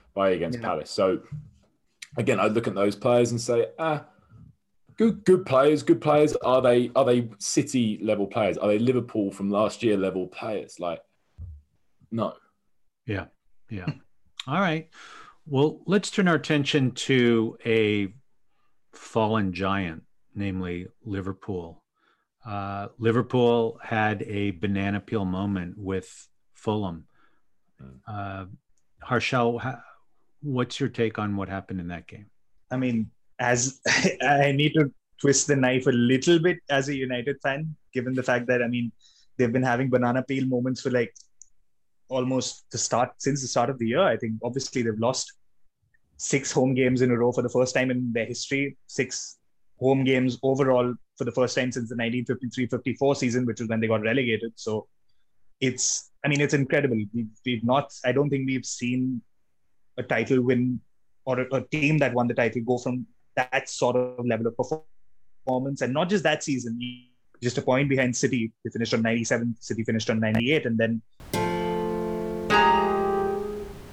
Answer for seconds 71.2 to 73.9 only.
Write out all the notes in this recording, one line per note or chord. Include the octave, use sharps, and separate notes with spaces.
F3 A3
G#3 G4 G#4 A#5